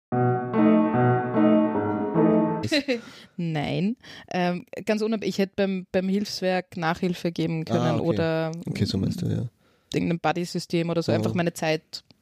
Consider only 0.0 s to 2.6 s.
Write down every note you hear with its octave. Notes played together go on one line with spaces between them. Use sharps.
B2
A3 D#4
B2
A3 D#4
G#2
E3 A3 D#4 A4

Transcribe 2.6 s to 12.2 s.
was? Nein, ähm, ganz unabhängig. Ich hätte beim, beim Hilfswerk Nachhilfe geben können Ah, okay. oder Okay, so meinst du, ja. irgendein Buddy-System oder so, einfach meine Zeit